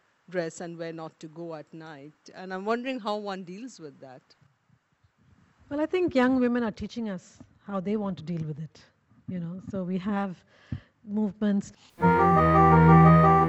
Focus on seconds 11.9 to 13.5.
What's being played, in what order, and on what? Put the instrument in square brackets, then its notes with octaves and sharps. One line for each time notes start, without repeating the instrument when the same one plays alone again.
[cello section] F2 F3 [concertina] A#4
[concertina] G4
[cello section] E2 E3 [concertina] D#5
[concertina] G4
A#4
G4
D#5
G4